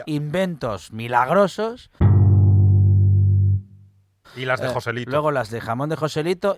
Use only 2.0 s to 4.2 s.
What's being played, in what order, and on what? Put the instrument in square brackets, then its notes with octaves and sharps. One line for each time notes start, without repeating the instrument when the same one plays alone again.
[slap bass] G2 A#2 D3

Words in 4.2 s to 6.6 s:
Y las de Eh, Joselito. luego las de jamón de Joselito.